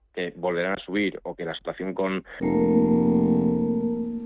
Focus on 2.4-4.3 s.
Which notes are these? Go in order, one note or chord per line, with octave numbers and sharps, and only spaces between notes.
F1 A3 A#3 A#4